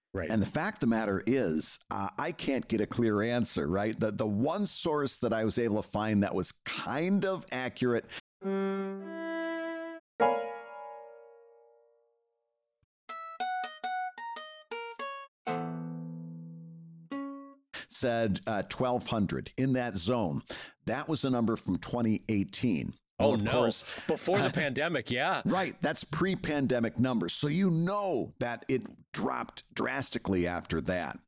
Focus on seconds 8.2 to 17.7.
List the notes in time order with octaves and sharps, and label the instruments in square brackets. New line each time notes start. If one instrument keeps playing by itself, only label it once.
[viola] G3
E4
[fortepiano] A#4 C#5 D5 F5 G#5 B5
[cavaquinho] E5
F#5
D#5
F#5
A#5
D#5
A#4
C#5
[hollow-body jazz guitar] E3 B3 A4 C5 E5 F#5
C#4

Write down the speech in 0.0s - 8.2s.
Right. And the fact of the matter is, uh, I can't get a clear answer, right? The, the one source that I was able to find that was kind of accurate